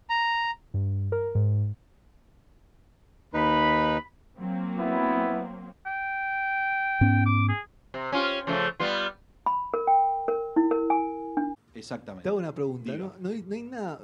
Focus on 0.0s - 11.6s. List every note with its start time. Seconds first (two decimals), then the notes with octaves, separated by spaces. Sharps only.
0.10 A#5
0.74 G2
1.12 A#4
1.35 G#2
3.34 D#2 D#4 B4 B5
4.39 F#3 A#3 C4
4.79 B3 E4
5.86 G5
7.01 G#2 B3 C#4
7.26 D6
7.49 G#4
7.94 C3
8.12 C#4 F4 G4
8.47 C#3 F3 A3
8.80 G3 B3 F4
9.46 B5
9.74 A#4
9.87 G5
10.28 A#4
10.56 E4
10.71 A#4
10.90 G#5
11.37 D4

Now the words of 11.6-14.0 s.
exactamente. Te hago una pregunta. No, no hay, no hay nada.